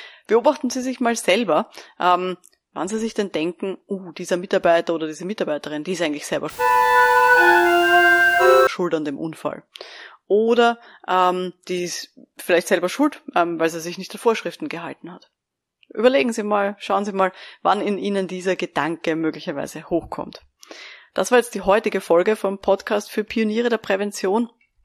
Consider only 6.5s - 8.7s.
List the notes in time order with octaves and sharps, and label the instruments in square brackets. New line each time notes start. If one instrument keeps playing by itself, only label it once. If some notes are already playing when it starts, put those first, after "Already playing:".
[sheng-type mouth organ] B4 A5 [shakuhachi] B5
[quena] F#6
[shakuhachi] F4 [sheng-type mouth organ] G#5 A5
[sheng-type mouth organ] F5
[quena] G6
[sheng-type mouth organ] F#4 C5 E6 [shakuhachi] G4 [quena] B5